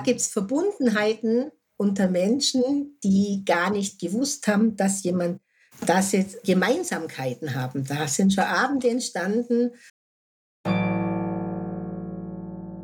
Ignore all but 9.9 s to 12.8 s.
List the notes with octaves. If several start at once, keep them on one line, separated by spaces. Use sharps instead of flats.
A1 F#3 D6 D7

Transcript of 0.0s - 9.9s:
gibt es Verbundenheiten unter Menschen, die gar nicht gewusst haben, dass jemand dass jetzt Gemeinsamkeiten haben. Da sind schon Abende entstanden,